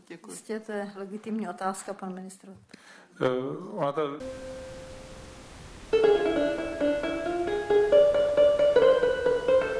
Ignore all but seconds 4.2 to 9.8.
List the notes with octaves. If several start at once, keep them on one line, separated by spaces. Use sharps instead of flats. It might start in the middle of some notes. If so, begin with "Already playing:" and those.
Already playing: C4
A4
G#4
F4
E4
D4
E4
D4
E4
F4
G#4
G#4
D5
D5
D5
D5
B4
C5
B4
B4
C5
A4